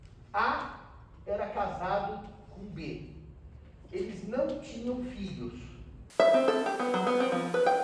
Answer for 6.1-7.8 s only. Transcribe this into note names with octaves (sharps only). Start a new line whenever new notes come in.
E5
C4
A4
G4
B3
F#3
B3
C4
F3
B4
G5